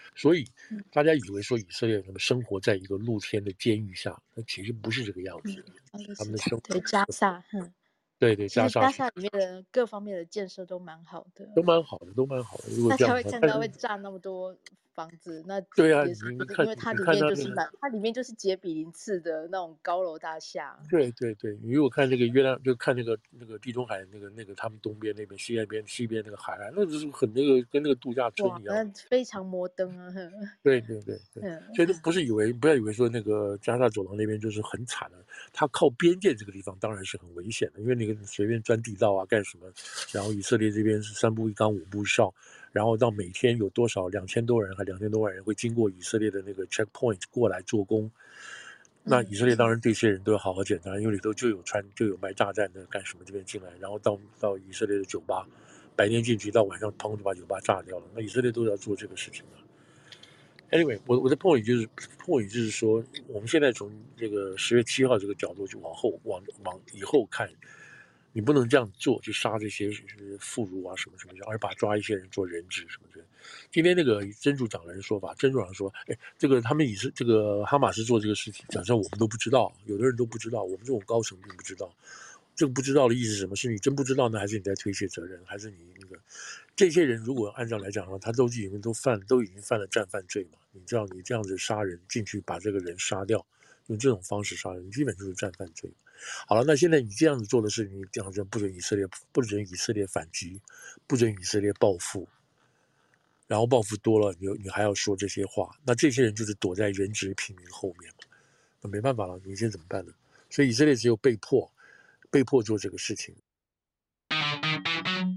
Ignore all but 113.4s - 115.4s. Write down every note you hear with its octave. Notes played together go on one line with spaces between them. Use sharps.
D#3
D3
D#3
E3
F#3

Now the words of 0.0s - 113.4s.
所以大家以为说以色列人生活在一个露天的监狱下，那其实不是这个样子。”他们的生活在加萨，哼，对对加萨，加萨里面的各方面的建设都蛮好的，都蛮好的，都蛮好的。如果大家会看到会炸那么多。房子那 对啊，因为它里面就是满，它里面就是杰比林次的那种高楼大厦。对对对，因为我看那个月亮，就看那个那个地中海那个那个他们东边那边西岸边西边那个海岸，那就是很那个跟那个度假村一样，非常摩登啊。对对对对，所以都不是以为不要以为说那个加沙走廊那边就是很惨的，它靠边界这个地方当然是很危险的，因为那个随便钻地道啊干什么，然后以色列这边是三步一岗五步哨。然后到每天有多少两千多人还两千多万人会经过以色列的那个 checkpoint 过来做工，那以色列当然这些人都要好好检查，因为里头就有穿就有卖炸弹的干什么这边进来，然后到到以色列的酒吧，白天进去到晚上砰就把酒吧炸掉了，那以色列都要做这个事情的。Anyway，我我的 point 就是 point 就是说，我们现在从这个十月七号这个角度就往后往往以后看。你不能这样做，去杀这些妇孺啊什么什么的，而把抓一些人做人质什么的。今天那个真主党人说法，真主党说，哎，这个他们以是这个哈马斯做这个事情，假设我们都不知道，有的人都不知道，我们这种高层并不知道。这个不知道的意思是什么？是你真不知道呢，还是你在推卸责任？还是你那个这些人如果按照来讲的话，他都已经都犯都已经犯了战犯罪嘛？你知道你这样子杀人进去把这个人杀掉，用这种方式杀人，基本就是战犯罪。好了，那现在你这样子做的事情，你讲着不准以色列，不准以色列反击，不准以色列报复，然后报复多了，你你还要说这些话，那这些人就是躲在人质平民后面嘛，那没办法了，你现在怎么办呢？所以以色列只有被迫，被迫做这个事情。